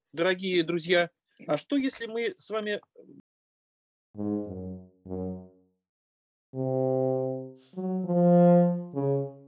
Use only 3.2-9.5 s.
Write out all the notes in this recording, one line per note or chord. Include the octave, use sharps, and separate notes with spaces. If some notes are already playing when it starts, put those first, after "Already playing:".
G#2
F#2
F#2
C3
F#3
F3
C#3